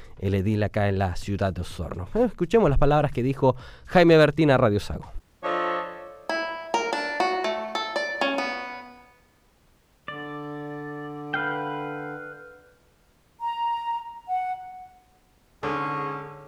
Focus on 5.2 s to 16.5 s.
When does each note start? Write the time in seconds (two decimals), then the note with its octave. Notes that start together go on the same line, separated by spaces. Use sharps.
5.43 F3 D4 A4 C#5 D#5
6.29 E4
6.74 A#4
6.93 D4
7.20 F#4
7.44 A3
7.75 A4
7.96 D5
8.21 C#4
8.38 B3
10.08 D3 D5
11.34 B4 F5 G5
13.40 A#5
14.27 F#5
15.63 G#2 D3 C#4 G#4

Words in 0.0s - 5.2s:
el edil acá en la ciudad de Osorno. Eh, escuchemos las palabras que dijo Jaime Bertina Radio Sago.